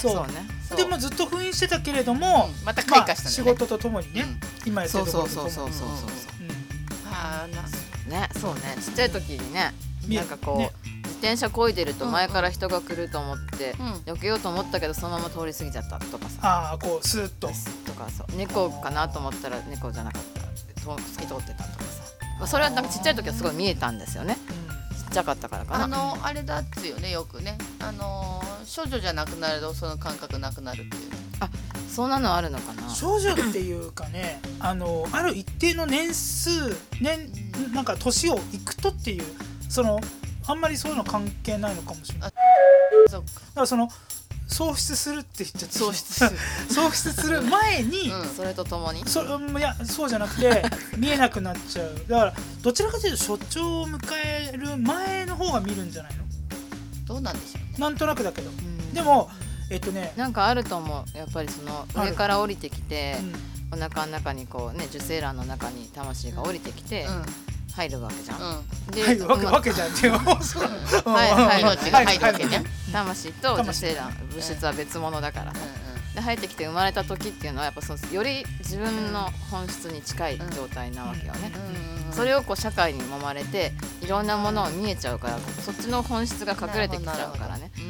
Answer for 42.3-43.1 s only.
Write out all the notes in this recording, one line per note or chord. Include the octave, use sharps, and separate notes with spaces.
F#5
C#5
A4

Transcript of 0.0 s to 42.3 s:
そう。ね。でもずっと封印してたけれども、また開花した仕事とともにね、今やってるところとそうそうそうそうそうああねそうね。ちっちゃい時にねなんかこう、自転車こいでると前から人が来ると思って、避けようと思ったけどそのまま通り過ぎちゃったとかさ。ああこうスーッと。とかそう猫かなと思ったら猫じゃなかった透き通ってたとかさ、まあ、それはなんかちっちゃい時はすごい見えたんですよね、ちっちゃかったからかな。あのあれだっつよねよくね。あの少女じゃなくなるとその感覚なくなるっていう。あそんなのあるのかな？少女っていうかねあのある一定の年数年なんか年をいくとっていうそのあんまりそういうの関係ないのかもしれない。